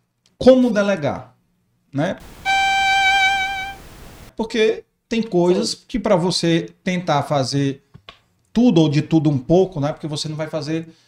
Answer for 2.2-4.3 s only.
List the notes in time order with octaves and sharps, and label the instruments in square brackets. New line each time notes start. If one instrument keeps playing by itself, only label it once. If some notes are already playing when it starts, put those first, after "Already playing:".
[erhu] G5